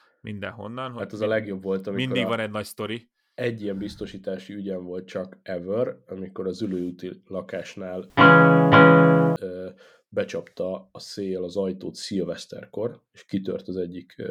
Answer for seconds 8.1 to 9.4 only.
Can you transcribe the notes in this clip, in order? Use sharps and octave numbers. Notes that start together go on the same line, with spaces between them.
C#3 E3 G#3 C#4
C#3 E3 G#3 C#4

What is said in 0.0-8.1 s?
mindenhonnan. Hát az a legjobb volt, amikor Mindig a... van egy nagy sztori egy ilyen biztosítási ügyem volt csak ever, amikor az ülőúti lakásnál